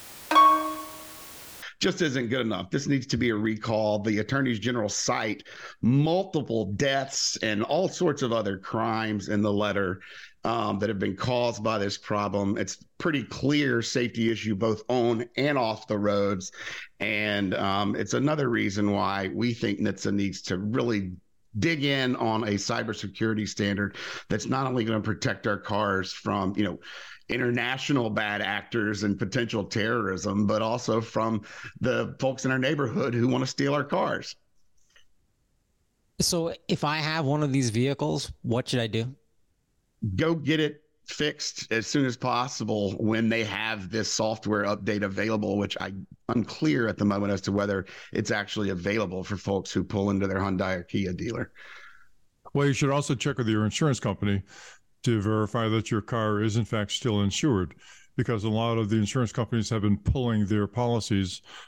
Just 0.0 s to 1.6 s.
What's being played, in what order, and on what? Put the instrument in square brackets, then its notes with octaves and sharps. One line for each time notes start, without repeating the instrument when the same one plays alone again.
[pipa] D#4 C#6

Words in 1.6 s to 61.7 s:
just isn't good enough. This needs to be a recall. The attorneys general cite multiple deaths and all sorts of other crimes in the letter um, that have been caused by this problem. It's pretty clear safety issue both on and off the roads, and um, it's another reason why we think NHTSA needs to really dig in on a cybersecurity standard that's not only going to protect our cars from, you know, international bad actors and potential terrorism, but also from the folks in our neighborhood who want to steal our cars. So if I have one of these vehicles, what should I do? Go get it fixed as soon as possible when they have this software update available, which I'm unclear at the moment as to whether it's actually available for folks who pull into their Hyundai or Kia dealer. Well, you should also check with your insurance company to verify that your car is in fact still insured, because a lot of the insurance companies have been pulling their policies